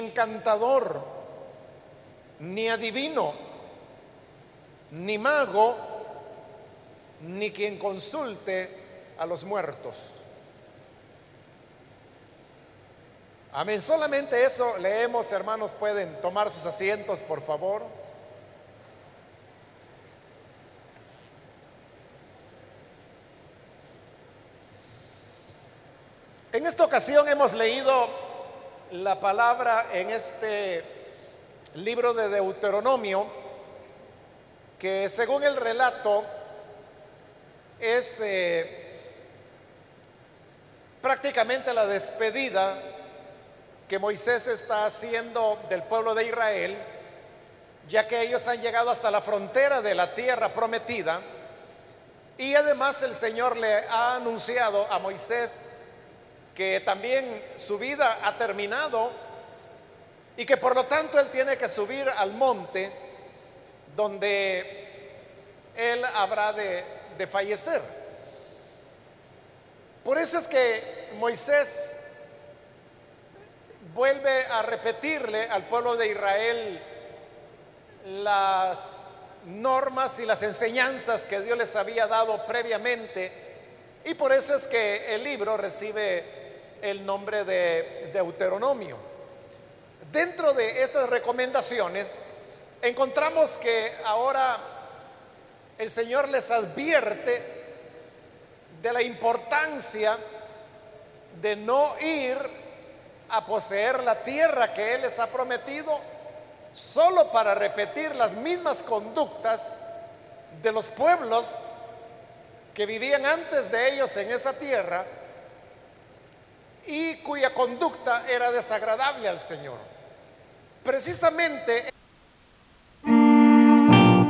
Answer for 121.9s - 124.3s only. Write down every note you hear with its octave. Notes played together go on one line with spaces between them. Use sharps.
A#3 D4
B1 A#2 G4